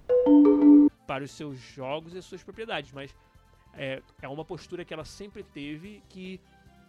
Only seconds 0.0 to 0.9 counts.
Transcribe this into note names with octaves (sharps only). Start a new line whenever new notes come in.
B4
D4
G#4
D4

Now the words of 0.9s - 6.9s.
para os seus jogos e as suas propriedades. Mas é, é uma postura que ela sempre teve que